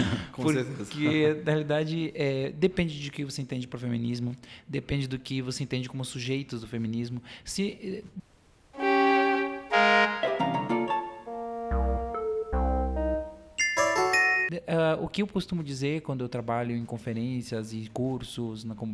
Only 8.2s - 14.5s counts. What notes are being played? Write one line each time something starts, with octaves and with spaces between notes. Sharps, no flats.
C#4 G4
G#3 A#4 F5
G4 B4 C5 E5
G2 C3 E3 C#4 F5 A#5
C2 D3 C#5 A#5
A#3 F4 A4 D5
C#5 A5
A#3
C2
A4
C2 C4
D#4
A6 C7 F7
E4 C#5 D5
F#4 A4
A#6 D#7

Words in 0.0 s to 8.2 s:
Com Porque, certeza. na realidade, é, depende de que você entende por feminismo, depende do que você entende como sujeitos do feminismo. Se,